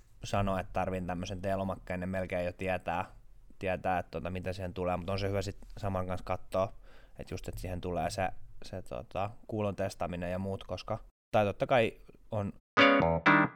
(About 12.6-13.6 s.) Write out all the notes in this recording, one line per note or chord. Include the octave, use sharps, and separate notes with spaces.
G#3 B3 C#4 C#5 D5 F5
E2
D#3 G3 D4 E4